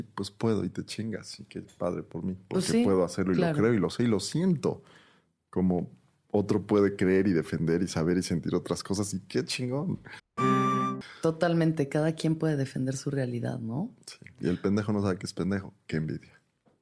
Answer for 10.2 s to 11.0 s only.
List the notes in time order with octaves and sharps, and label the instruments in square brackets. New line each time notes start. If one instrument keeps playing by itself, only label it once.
[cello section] C3 G3 G#3 [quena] D6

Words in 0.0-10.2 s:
Pues puedo y te chingas. Y qué padre por mí, porque Pues sí, puedo hacerlo y claro. lo creo y lo sé y lo siento. Como otro puede creer y defender y saber y sentir otras cosas y qué chingón.